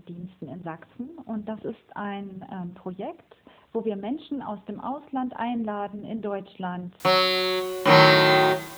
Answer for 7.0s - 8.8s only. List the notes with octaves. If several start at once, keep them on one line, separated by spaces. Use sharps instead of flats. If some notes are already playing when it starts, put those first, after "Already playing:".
F#3
A2 D#3 F#3